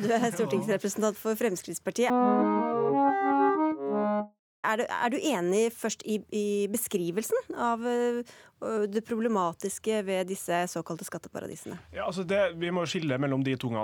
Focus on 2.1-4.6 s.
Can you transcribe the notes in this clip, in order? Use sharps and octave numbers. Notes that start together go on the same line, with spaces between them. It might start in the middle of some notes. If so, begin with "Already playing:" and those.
Already playing: B3
G#3
D#4
A#3
C#3
C#4
G4
C#4
G4
D#4
C#3
G#3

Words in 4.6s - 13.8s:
Er du, er du enig først i, i, beskrivelsen av det problematiske ved disse såkalte skatteparadisene? Ja, altså det, Vi må skille mellom de to,